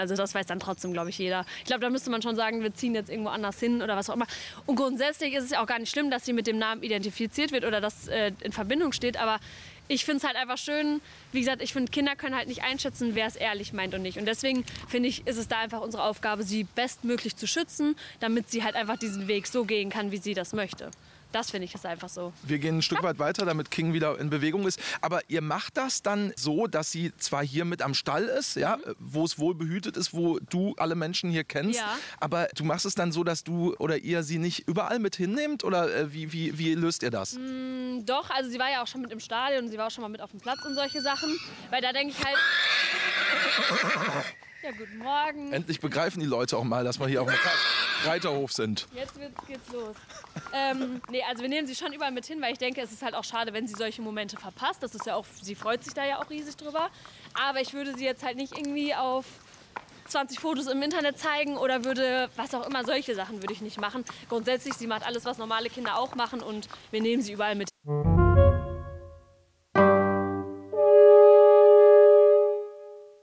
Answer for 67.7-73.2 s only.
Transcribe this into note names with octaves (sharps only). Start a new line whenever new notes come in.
D3
F#1 E3
B1 F4
E2 C#5
G2 G4
G#4 D5